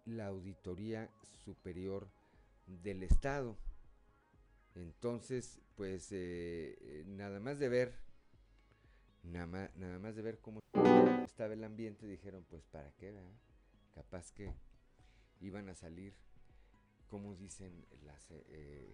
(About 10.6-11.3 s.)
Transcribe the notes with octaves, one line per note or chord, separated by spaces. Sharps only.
B1 B2 G3 G#3 D4 G4
B3
C4
B3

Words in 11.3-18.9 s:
estaba el ambiente, dijeron, pues para qué, capaz que iban a salir, como dicen las eh,